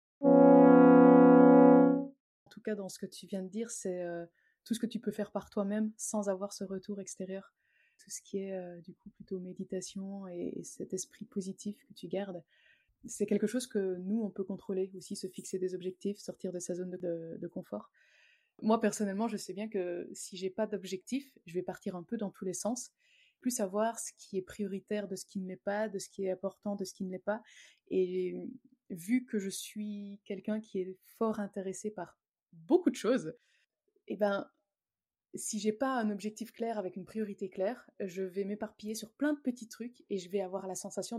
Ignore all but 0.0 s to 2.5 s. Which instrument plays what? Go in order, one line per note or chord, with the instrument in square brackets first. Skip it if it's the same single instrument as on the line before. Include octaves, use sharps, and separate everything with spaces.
[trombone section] F3 B3 C#4